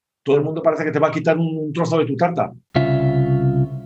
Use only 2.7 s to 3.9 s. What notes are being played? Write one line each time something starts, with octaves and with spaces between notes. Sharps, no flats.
C2 C#3 F4 E5